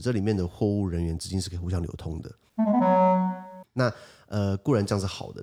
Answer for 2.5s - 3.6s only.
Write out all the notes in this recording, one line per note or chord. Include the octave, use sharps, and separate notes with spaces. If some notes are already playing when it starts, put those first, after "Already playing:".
A3
G#3
B3
F#3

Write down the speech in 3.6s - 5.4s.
那呃，固然这样是好的。